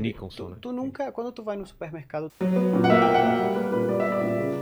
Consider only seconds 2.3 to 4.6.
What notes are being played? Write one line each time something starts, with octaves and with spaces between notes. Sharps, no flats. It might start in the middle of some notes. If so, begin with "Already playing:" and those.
F#3
B3
A#2
F#5
A#3 E5
B2 G5
F#5
A#3 E5
G3
A#3 B4
A#2 B4
G3 D5
B3 E5
D5
A#2
C#3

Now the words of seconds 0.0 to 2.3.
Nicholson, tu, né? tu nunca, quando tu vai no supermercado,